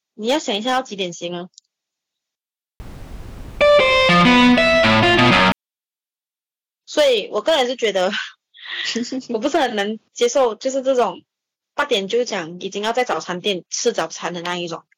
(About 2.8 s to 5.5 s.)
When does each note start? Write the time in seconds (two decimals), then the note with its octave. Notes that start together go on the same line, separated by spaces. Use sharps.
3.61 D5
3.80 C5
4.09 F3
4.25 B3
4.58 E5
4.83 A2
5.03 F4
5.18 B2
5.31 F#2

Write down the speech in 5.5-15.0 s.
所以我个人是觉得，我不是很能接受，就是这种。八点就讲已经要在早餐店吃早餐的那一种，